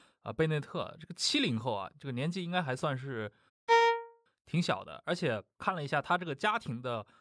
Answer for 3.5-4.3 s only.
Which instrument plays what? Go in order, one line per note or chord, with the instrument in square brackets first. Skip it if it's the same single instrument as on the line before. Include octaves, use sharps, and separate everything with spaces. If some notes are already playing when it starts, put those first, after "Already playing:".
[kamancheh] A#4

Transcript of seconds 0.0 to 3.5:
啊贝内特，这个七零后啊，这个年纪应该还算是